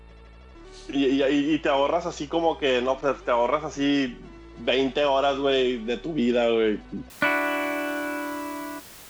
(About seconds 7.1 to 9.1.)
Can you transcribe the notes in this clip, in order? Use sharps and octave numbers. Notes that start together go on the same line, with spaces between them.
D4 E4 F#4